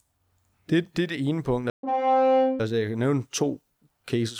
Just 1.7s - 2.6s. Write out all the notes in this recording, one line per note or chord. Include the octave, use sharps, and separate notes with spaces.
C4